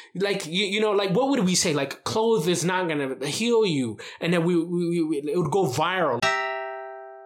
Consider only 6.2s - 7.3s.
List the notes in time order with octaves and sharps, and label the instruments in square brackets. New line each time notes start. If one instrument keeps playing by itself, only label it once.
[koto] G4 E5 A#5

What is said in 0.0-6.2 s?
Like, you, you know, like what would we say? Like, clothes is not gonna heal you. And then we, we, we, it would go viral.